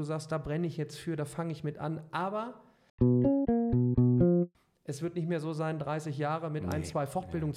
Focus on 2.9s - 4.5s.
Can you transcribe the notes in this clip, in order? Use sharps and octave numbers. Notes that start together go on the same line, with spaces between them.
B2
C#4
A#3
B2
B2
F3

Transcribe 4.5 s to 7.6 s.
es wird nicht mehr so sein, 30 Jahre mit nee, ein, zwei Fortbildungen nee.